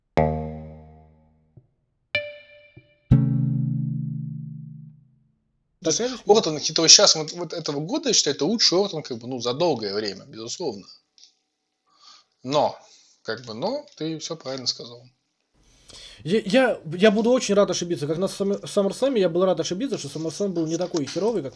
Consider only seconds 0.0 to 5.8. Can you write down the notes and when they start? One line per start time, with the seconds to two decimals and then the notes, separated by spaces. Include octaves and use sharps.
0.17 D#2
2.15 D5
3.11 C3 D#3 A3 C#4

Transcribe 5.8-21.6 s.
то есть фигня. Ортон хитро сейчас, вот, вот этого года, я считаю, это лучший Ортон, как бы, ну, за долгое время, безусловно. Но, как бы, но, ты все правильно сказал. Я, я, буду очень рад ошибиться. Как на Сам- SummerSlam я был рад ошибиться, что SummerSlam был не такой херовый, как